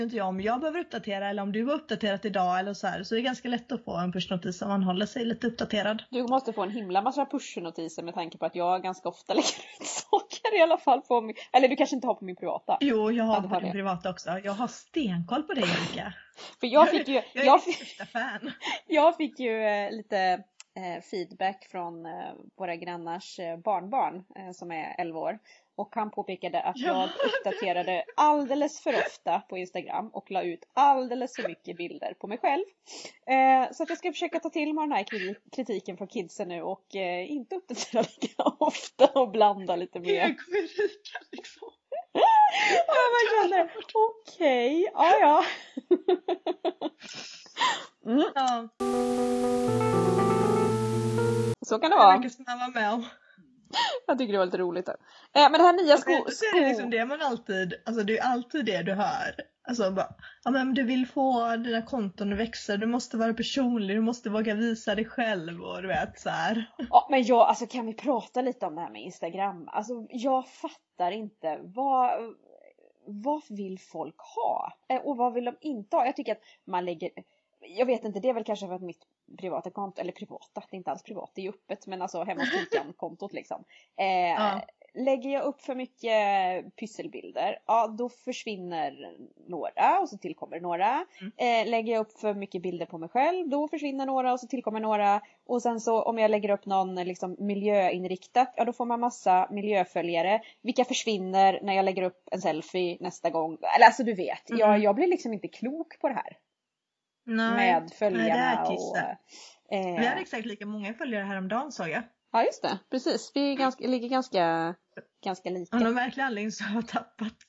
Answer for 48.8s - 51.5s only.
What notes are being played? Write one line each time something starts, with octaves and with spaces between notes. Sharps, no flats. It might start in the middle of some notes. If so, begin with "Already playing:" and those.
Already playing: B3 G4
B3
B3
B3
A#2 A4
A4
F3 G4
F#4
A3 G4
A4
A3 G#4
A4
A#2
A#2
A#2 A#4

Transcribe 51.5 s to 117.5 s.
så kan det det vara. verkar som man var med om. Jag tycker det var lite roligt. Där. Eh, men det här nya sko... Alltså, så är det liksom sko... det man alltid, alltså det är alltid det du hör. Alltså bara, ja men du vill få dina konton att växa, du måste vara personlig, du måste våga visa dig själv och du vet så här. Ja, men jag, alltså kan vi prata lite om det här med Instagram? Alltså jag fattar inte. Vad, vad vill folk ha? Eh, Och vad vill de inte ha? Jag tycker att man lägger jag vet inte, det är väl kanske för att mitt privata konto, eller privata, det är inte alls privat, det är ju öppet, men alltså hemma hos Tikan-kontot liksom. Eh, Ja. Lägger jag upp för mycket pysselbilder, ja då försvinner några och så tillkommer några. Mm. Eh, lägger jag upp för mycket bilder på mig själv, då försvinner några och så tillkommer några. Och sen så om jag lägger upp någon liksom miljöinriktat, ja då får man massa miljöföljare. Vilka försvinner när jag lägger upp en selfie nästa gång. Eller alltså du vet, jag, Mm. jag blir liksom inte klok på det här. Nej, med nej, följarna är och... Eh, Vi hade exakt lika många följare häromdagen såg jag. Ja just det, precis. Vi ganska, ligger ganska, ganska lika. Av någon märklig anledning så har jag tappat